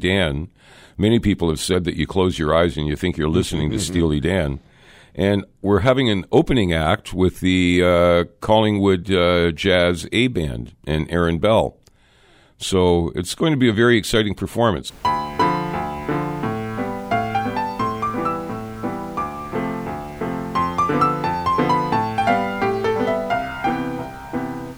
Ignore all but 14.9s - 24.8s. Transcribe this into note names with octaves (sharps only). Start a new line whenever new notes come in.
D2 B5
D3 F3 B5
D2
D3 F3
A2
G3 B3
A2 F5
G5
G3 B3
A5
A2 C6
D6
E3 G3 B3
E6
A2
E3 G3 B3
D2 D6
C3 F3 A3
D2
C3 F3 A3
F2 C6
D6
D3 F3 B3
E6
F2 A5
C6
D3 F3 B3
B5
A2 A5
G5
G3 B3 F5
A2 G4
A4
G3 B3
E5
C2 F5
C3 E3 B3 G5
C2
C3 E3 B3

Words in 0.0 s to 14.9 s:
Dan. Many people have said that you close your eyes and you think you're listening to. Steely Dan. And we're having an opening act with the uh, Collingwood uh, Jazz A Band and Aaron Bell. So it's going to be a very exciting performance.